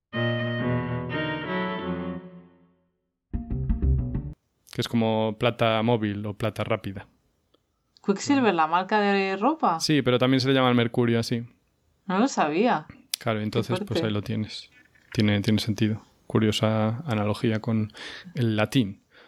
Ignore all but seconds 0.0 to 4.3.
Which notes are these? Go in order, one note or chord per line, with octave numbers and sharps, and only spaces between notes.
A#2 D#5
E2 B2
D3 D#4 A#4
F#3 E4 A4
F2 F#3
A#3
C2
A#3
C2
B1
D3